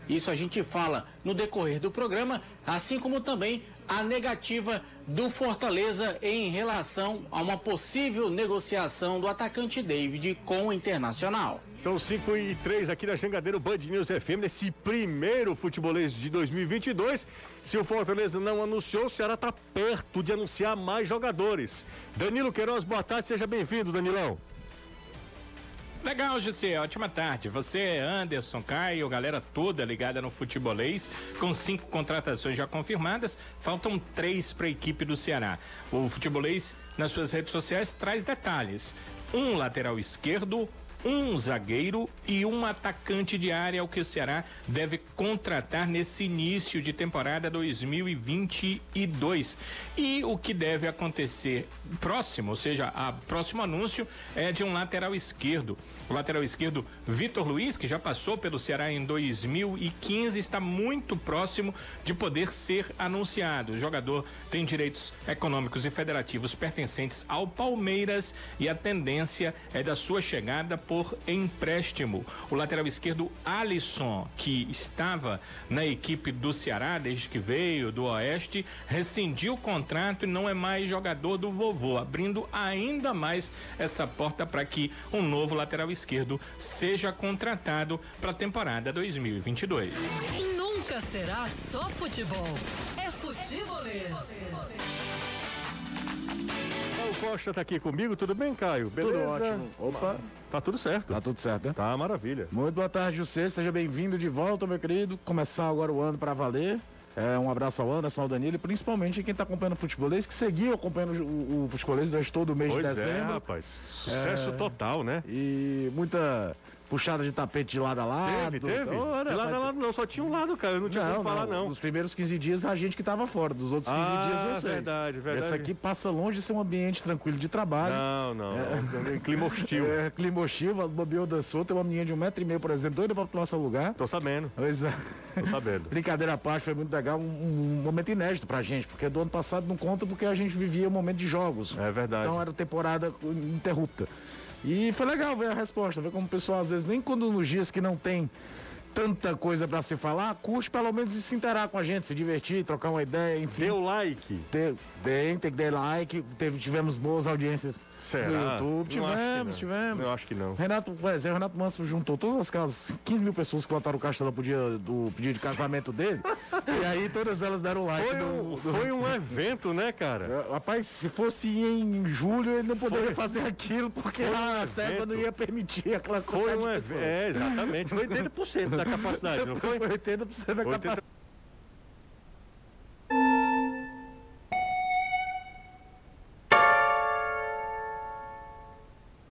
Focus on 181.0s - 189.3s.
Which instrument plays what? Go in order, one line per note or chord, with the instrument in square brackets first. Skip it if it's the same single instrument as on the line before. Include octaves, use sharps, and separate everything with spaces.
[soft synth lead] C4 [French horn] A#4 [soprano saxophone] A5
[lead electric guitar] F#5
[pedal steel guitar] A4 C#5 D5 F5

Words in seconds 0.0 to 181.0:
Isso a gente fala no decorrer do programa, assim como também a negativa do Fortaleza em relação a uma possível negociação do atacante David com o Internacional. São 5 e 3 aqui na Xangadeiro Band News FM, nesse primeiro futebolês de 2022. Se o Fortaleza não anunciou, o Ceará está perto de anunciar mais jogadores. Danilo Queiroz, boa tarde, seja bem-vindo, Danilão. Legal, José. Ótima tarde. Você, Anderson, Caio, galera toda ligada no futebolês, com cinco contratações já confirmadas, faltam três para a equipe do Ceará. O futebolês, nas suas redes sociais, traz detalhes. Um lateral esquerdo, um zagueiro e um atacante de área, o que o Ceará deve contratar nesse início de temporada 2022. E o que deve acontecer próximo, ou seja, a próximo anúncio é de um lateral esquerdo. O lateral esquerdo Vitor Luiz, que já passou pelo Ceará em 2015, está muito próximo de poder ser anunciado. O jogador tem direitos econômicos e federativos pertencentes ao Palmeiras e a tendência é da sua chegada por por empréstimo. O lateral esquerdo Alisson, que estava na equipe do Ceará desde que veio do Oeste, rescindiu o contrato e não é mais jogador do vovô, abrindo ainda mais essa porta para que um novo lateral esquerdo seja contratado para a temporada 2022. Nunca será só futebol. É futebolês. Caio Costa tá aqui comigo, tudo bem, Caio? Beleza? Tudo ótimo. Opa, Tá tudo certo. tá tudo certo, né? Tá maravilha. Muito boa tarde, José. Seja bem-vindo de volta, meu querido. Começar agora o ano pra valer. É, um abraço ao Anderson, ao Danilo e principalmente quem tá acompanhando o futebolês, que seguiu acompanhando o, o futebolês durante todo o mês Pois de é, dezembro. rapaz. Sucesso total, né? E muita puxada de tapete de lado a lado. Teve, teve. Ora, de lado a lado não, só tinha um lado, cara. Eu não tinha Não, como falar, não. Nos primeiros 15 dias a gente que tava fora, dos outros 15 Ah, dias vocês. verdade, verdade. Esse aqui passa longe de ser um ambiente tranquilo de trabalho. Não, não. É. Clima hostil. É, clima hostil, bobeou dançou, tem uma menina de um metro e meio, por exemplo, doida pra tomar seu lugar. Tô sabendo, Pois é. tô sabendo. Brincadeira à parte, foi muito legal, um, um momento inédito pra gente, porque do ano passado não conta porque a gente vivia um momento de jogos. É verdade. Então era temporada interrupta. E foi legal ver a resposta, ver como o pessoal, às vezes, nem quando nos dias que não tem tanta coisa pra se falar, curte pelo menos se interar com a gente, se divertir, trocar uma ideia, enfim. Deu like. Tem, tem, tem que dar like, teve, tivemos boas audiências Será? no YouTube. Tivemos, tivemos. Eu acho que não. Renato, por exemplo, Renato Manso juntou todas aquelas 15 mil pessoas que lotaram o castelo pro dia do pedido de casamento dele. e aí todas elas deram like. Foi um, no- foi um evento, né, cara? É, Rapaz, se fosse em julho, ele não poderia Foi- fazer aquilo, porque foi um a César evento. não ia permitir aquela Foi quantidade um evento. É, exatamente. Foi 80% da capacidade, não foi? Foi 80% da capacidade.